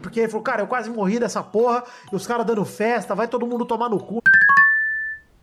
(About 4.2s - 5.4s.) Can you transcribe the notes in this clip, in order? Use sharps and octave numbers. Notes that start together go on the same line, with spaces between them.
G6
A6
G#6
C#6
A6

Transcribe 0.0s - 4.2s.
Porque ele falou, cara, eu quase morri dessa porra, e os caras dando festa, vai todo mundo tomar no cu.